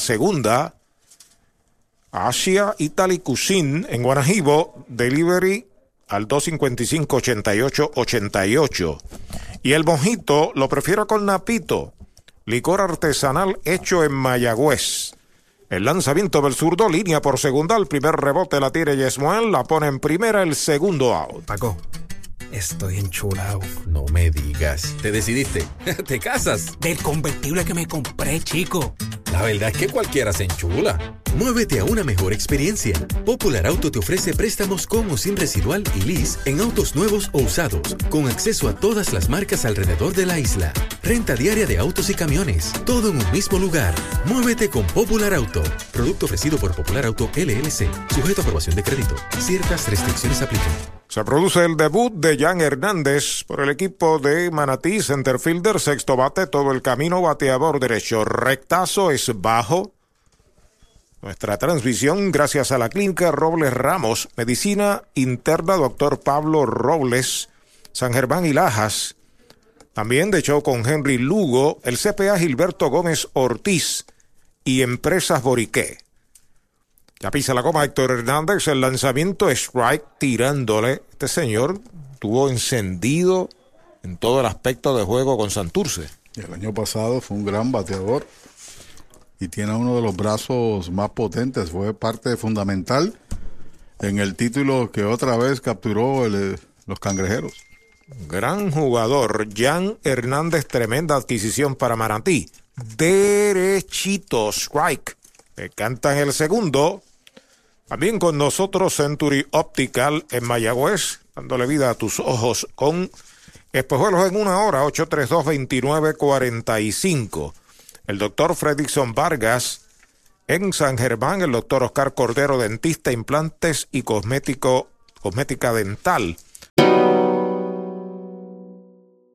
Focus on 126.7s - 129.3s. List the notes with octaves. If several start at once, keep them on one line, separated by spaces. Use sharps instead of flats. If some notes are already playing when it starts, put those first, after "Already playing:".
F#3 G3 B3 D#4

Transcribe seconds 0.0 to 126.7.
segunda. Asia Italy Cuisine en Guanajibo. Delivery al 255-88-88. Y el mojito lo prefiero con napito. Licor artesanal hecho en Mayagüez. El lanzamiento del zurdo, línea por segunda. El primer rebote la tira Yesmuel. La pone en primera, el segundo out. Paco, estoy enchulado. No me digas. ¿Te decidiste? ¿Te casas? Del convertible que me compré, chico. La verdad es que cualquiera se enchula. Muévete a una mejor experiencia. Popular Auto te ofrece préstamos con o sin residual y lease en autos nuevos o usados, con acceso a todas las marcas alrededor de la isla. Renta diaria de autos y camiones, todo en un mismo lugar. Muévete con Popular Auto. Producto ofrecido por Popular Auto LLC, sujeto a aprobación de crédito. Ciertas restricciones aplican. Se produce el debut de Jan Hernández por el equipo de Manatí, centerfielder, sexto bate, todo el camino, bateador derecho, rectazo es bajo. Nuestra transmisión gracias a la clínica Robles Ramos, medicina interna doctor Pablo Robles, San Germán y Lajas. También de show con Henry Lugo, el CPA Gilberto Gómez Ortiz y Empresas Boriqué. Ya pisa la goma Héctor Hernández, el lanzamiento strike tirándole. Este señor tuvo encendido en todo el aspecto de juego con Santurce. El año pasado fue un gran bateador y tiene uno de los brazos más potentes. Fue parte fundamental en el título que otra vez capturó el, los cangrejeros. Gran jugador, Jan Hernández, tremenda adquisición para Marantí. Derechito, strike. Le cantan el segundo. También con nosotros Century Optical en Mayagüez, dándole vida a tus ojos con espejuelos en una hora, 832-2945. El doctor Fredrickson Vargas en San Germán, el doctor Oscar Cordero, dentista, implantes y cosmético, cosmética dental.